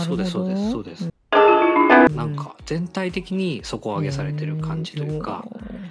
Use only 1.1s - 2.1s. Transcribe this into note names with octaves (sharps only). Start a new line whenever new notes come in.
G#3 D4 G#4 A4
F4
E4
D4
E3 B3 C4 E4